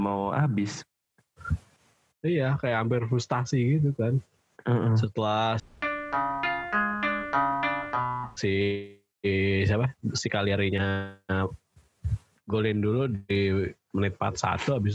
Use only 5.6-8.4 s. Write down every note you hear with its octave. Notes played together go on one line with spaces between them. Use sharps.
D4
C#3
F4
G#3
D4
C#3
D4
B2